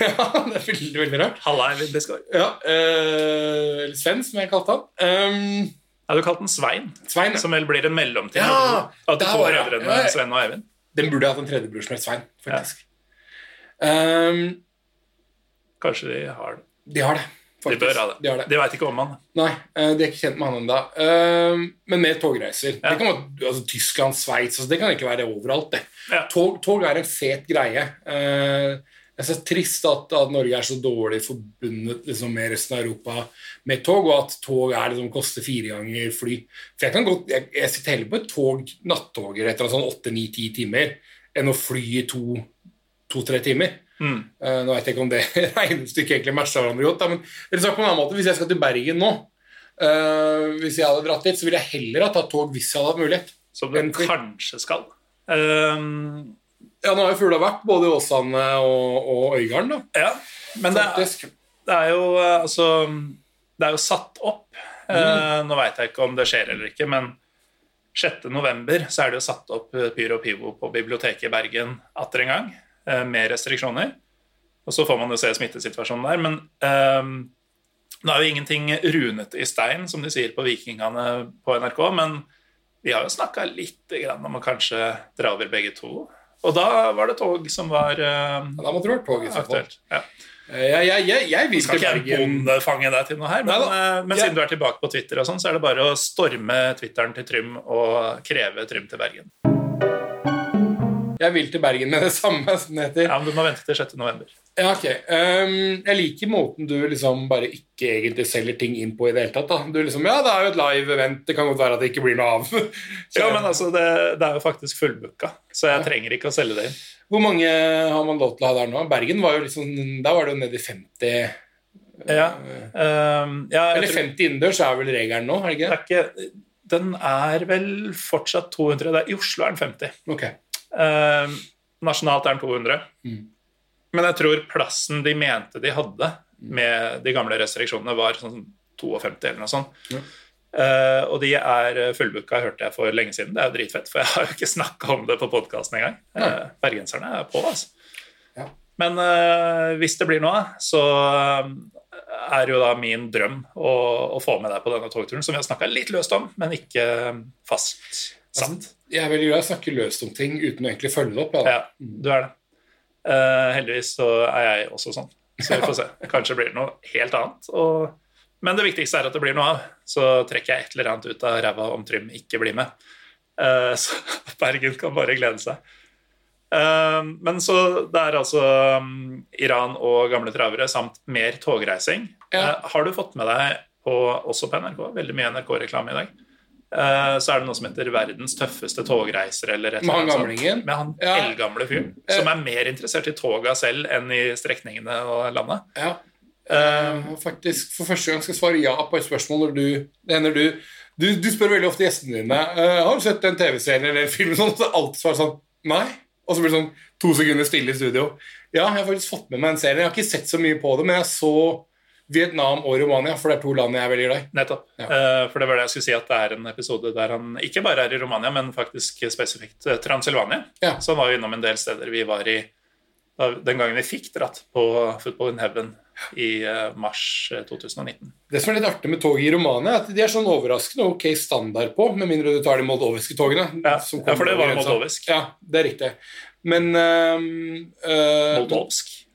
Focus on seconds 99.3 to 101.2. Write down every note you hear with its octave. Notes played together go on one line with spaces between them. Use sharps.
C3 D#3 G#3 C#4 D#4 E4
G4 B4 D5 D#5 F#5
C#3 D4 G5 C#6 F#6
G#3 A3 F#4
C3 G#3 A#3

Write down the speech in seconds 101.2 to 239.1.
Jeg vil til Bergen med det samme, som det heter. Ja, men Du må vente til 6. november. Ja, ok. Um, jeg liker måten du liksom bare ikke egentlig selger ting inn på i det hele tatt. da. Du liksom, Ja, det er jo et live event, det kan godt være at det ikke blir noe av. ja, men altså, det, det er jo faktisk fullbooka, så jeg ja. trenger ikke å selge det inn. Hvor mange har man lov til å ha der nå? Bergen var jo liksom, Da var det jo nede i 50 ja, um, ja, Eller 50 innendørs er vel regelen nå? er det ikke? Det er ikke den er vel fortsatt 200. Der. I Oslo er den 50. Okay. Um, nasjonalt er den 200. Mm. Men jeg tror plassen de mente de hadde med de gamle restriksjonene, var sånn 52 eller noe sånt. Ja. Uh, og de er fullbooka, hørte jeg for lenge siden. Det er jo dritfett, for jeg har jo ikke snakka om det på podkasten engang. Uh, bergenserne er på, altså. Ja. Men uh, hvis det blir noe, så er jo da min drøm å, å få med deg på denne togturen, som vi har snakka litt løst om, men ikke fastsatt. Altså, jeg er veldig glad i å snakke løst om ting uten å egentlig følge det opp. Ja, du er det. heldigvis så er jeg også sånn, så vi får se. Kanskje blir det noe helt annet. og men det viktigste er at det blir noe av. Så trekker jeg et eller annet ut av ræva om Trym ikke blir med. Uh, så Bergen kan bare glede seg. Uh, men så det er altså um, Iran og gamle travere samt mer togreising. Ja. Uh, har du fått med deg på, også på NRK, veldig mye NRK-reklame i dag, så er det noe som heter 'Verdens tøffeste togreiser'. eller et eller annet sånt. Med han ja. eldgamle fyren. Som er mer interessert i toga selv enn i strekningene og landet. Ja. Uh, faktisk For første gang skal jeg svare ja på et spørsmål når du hender du Du, du spør veldig ofte gjestene dine uh, Har du sett en TV-serie eller en film, sånn, så alltid svarer sånn Nei. Og så blir det sånn to sekunder stille i studio. Ja, jeg har faktisk fått med meg en serie. Jeg har ikke sett så mye på det, men jeg så Vietnam og Romania, for det er to land jeg er veldig glad i. Nettopp. Ja. Uh, for det var det jeg skulle si, at det er en episode der han ikke bare er i Romania, men faktisk spesifikt Transylvania. Ja. Så han var jo innom en del steder vi var i da, den gangen vi fikk dratt på Football in Heaven i eh, mars eh, 2019. Det som er litt artig med toget i Romania, er at de er sånn overraskende ok standard på, med mindre du tar de moldoviske togene. Ja, som ja, for det var moldovisk. Ja, det er riktig. Men øh, Moldovsk.